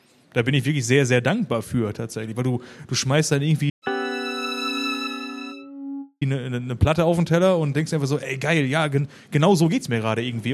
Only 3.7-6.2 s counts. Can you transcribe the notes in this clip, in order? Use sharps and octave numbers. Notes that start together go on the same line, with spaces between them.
B3 C#4 G4 E6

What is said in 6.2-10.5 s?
eine, eine, Platte auf den Teller und denkst einfach so, ey geil, ja, gen genau so geht's mir gerade irgendwie.